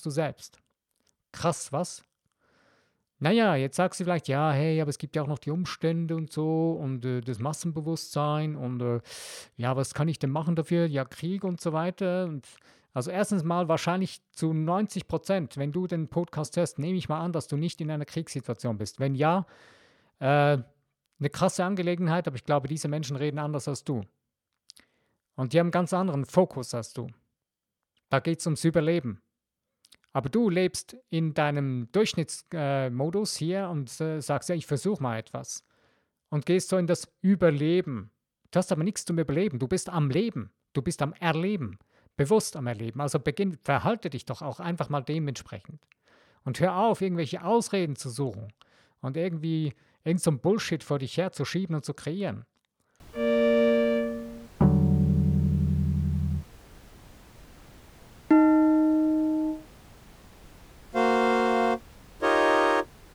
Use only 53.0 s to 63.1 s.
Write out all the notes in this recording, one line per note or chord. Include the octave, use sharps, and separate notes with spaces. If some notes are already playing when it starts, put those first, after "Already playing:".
A#3 D5
E2 D3 F#3 G3
D#4
A#3 F#4 C5 F5
D#4 F4 G4 A#4 C#5 D#5